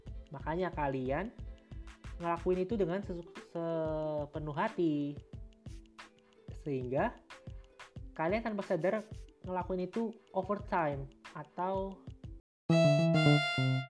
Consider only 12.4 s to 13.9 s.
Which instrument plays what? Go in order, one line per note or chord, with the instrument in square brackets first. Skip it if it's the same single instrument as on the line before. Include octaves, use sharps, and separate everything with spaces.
[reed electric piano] E3 [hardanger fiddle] E5
[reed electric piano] D3
E3
[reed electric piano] D#3 [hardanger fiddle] F5
[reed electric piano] D3
C3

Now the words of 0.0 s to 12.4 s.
Makanya kalian ngelakuin itu dengan sepenuh hati. Sehingga kalian tanpa sadar ngelakuin itu overtime atau